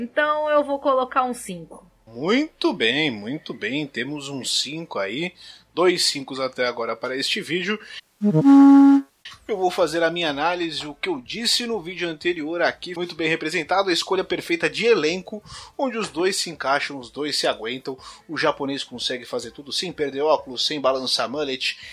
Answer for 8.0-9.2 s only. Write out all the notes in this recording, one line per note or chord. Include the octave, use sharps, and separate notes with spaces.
G#3
D#3
C#4